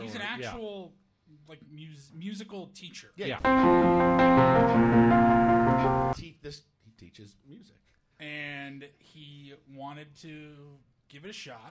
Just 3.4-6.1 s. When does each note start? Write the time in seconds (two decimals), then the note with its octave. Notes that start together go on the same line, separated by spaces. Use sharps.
3.45 C4
3.63 F3
3.82 F3
4.00 C4
4.19 C4
4.37 C3
4.55 A#3
4.74 A#2
4.92 A#2
5.11 F4
5.29 F4
5.48 F4
5.67 C3
5.84 G4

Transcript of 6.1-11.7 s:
He, te- this he teaches music. and he wanted to give it a shot.